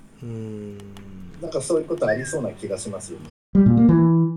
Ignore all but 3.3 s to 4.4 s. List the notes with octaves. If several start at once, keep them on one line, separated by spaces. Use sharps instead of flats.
G3
A#2
A#3
E3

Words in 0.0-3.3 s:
うーん。なんかそういうことありそうな気がしますよね。